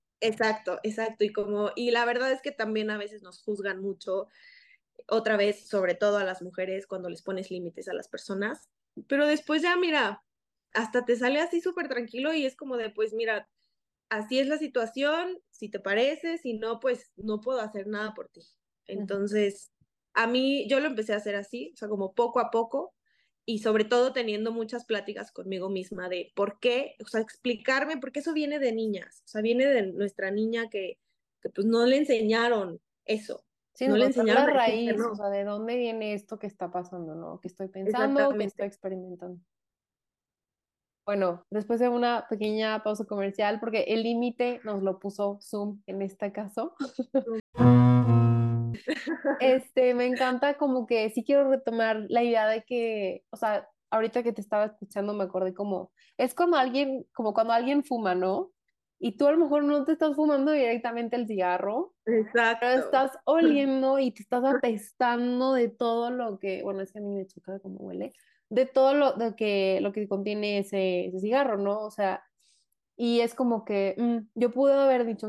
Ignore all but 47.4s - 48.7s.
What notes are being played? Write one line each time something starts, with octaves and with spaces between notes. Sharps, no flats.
B2 B3
A#2